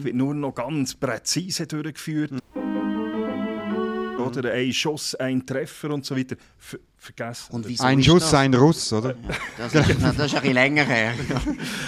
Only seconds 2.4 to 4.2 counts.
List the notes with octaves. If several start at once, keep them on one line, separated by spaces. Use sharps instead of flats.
G#3 C4 D#4
G#3 C4
A3
A3 E4
G#3 C4
A3
G#3
A3 F#4